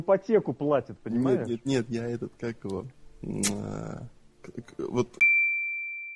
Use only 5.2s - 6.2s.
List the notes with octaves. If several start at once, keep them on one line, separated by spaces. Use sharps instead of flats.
D7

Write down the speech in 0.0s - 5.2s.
в ипотеку платит, понимаешь? Нет, нет, нет, я этот, как его... а, Вот